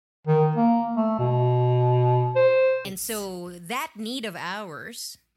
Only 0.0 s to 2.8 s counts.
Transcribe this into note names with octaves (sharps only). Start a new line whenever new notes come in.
D#3
A#3
A3
B2
C5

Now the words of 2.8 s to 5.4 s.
And so that need of ours